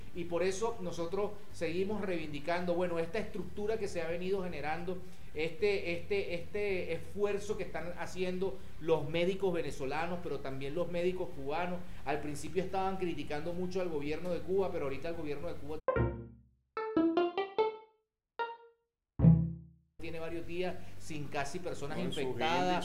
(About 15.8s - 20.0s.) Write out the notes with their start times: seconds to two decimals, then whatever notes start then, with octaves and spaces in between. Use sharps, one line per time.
15.88 C5
15.96 C2 A#2 A#4
16.77 A4
16.97 E4
17.17 F4
17.38 G4
17.58 A4
18.39 A#4
19.19 D2 C3 E3